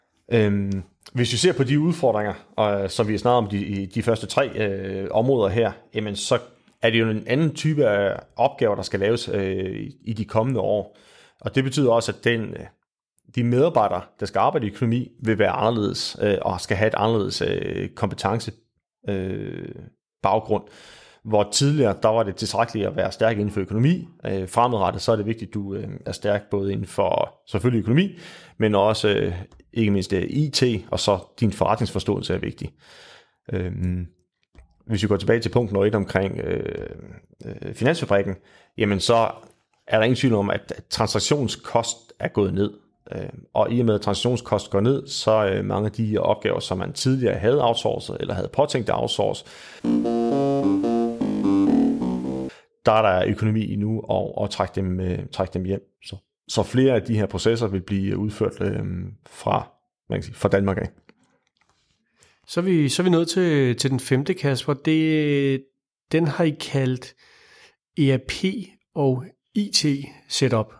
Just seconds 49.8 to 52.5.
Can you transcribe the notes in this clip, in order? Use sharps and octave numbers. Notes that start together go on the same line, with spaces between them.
A#1
A#2
C#3
G2
A#2
G#1
G2
D#1
B1
C2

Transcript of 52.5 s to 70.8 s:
der er der økonomi i nu, og, og trække, dem, øh, trække dem hjem. Så, så flere af de her processer vil blive udført øh, fra, man kan sige, fra Danmark af. Så er vi, så er vi nået til, til den femte, Kasper. Det, den har I kaldt ERP og IT setup.